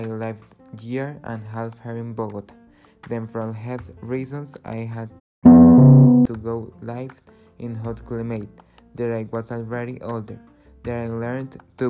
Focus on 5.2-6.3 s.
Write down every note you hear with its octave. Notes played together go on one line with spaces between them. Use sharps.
F2 B3
C#3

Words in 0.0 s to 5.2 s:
left year and half here in Bogota. Then from health reasons, I had